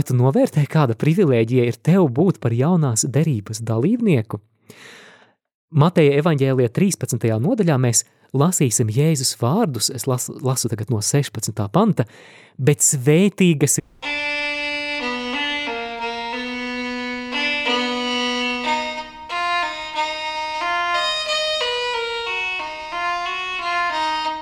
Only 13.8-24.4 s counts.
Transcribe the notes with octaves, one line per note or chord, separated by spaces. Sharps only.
D4
B3
D4
A#3
A#3
B3
D4
B3
D#4
F4
D#4
D#4
F4
D#5
D#5
B4
A#4
F#4
D#4
F4
F#4
F4
D#4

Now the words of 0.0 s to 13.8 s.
tu novērtē, kāda privilēģija ir tev būt par jaunās derības dalībnieku? Mateja evaņģēlijā 13. nodaļā mēs lasīsim Jēzus vārdus, es lasu, lasu tagad no 16. panta, bet svētīgas